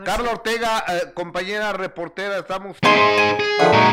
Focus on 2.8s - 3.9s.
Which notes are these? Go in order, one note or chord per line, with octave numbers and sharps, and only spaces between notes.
G#3 B3 D#4 E5 G#5 C6
D#4 C5
G#5
G#4
D3 D#3 F3 E5 F#5
A#2 G#3 D#4 F#4